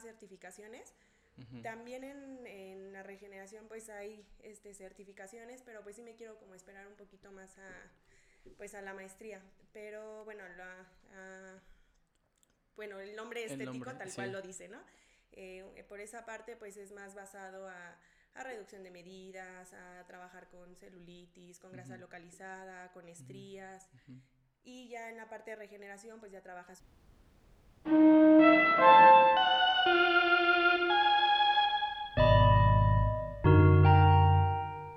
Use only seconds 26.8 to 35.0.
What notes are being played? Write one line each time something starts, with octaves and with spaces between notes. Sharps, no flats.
D#4
E5
C5 A5
F#5
F4
G#5
G#1 B2 D5 D#5 B5
F#2 D3 D4 D#4 F#4 A#4
A#4 G5 A#5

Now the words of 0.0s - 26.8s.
certificaciones. También en, en, la regeneración pues hay este certificaciones, pero pues sí me quiero como esperar un poquito más a pues a la maestría. Pero bueno, la, bueno, el nombre estético tal cual lo dice, ¿no? Eh, por esa parte pues es más basado a a reducción de medidas, a trabajar con celulitis, con grasa localizada, con estrías. Y ya en la parte de regeneración, pues ya trabajas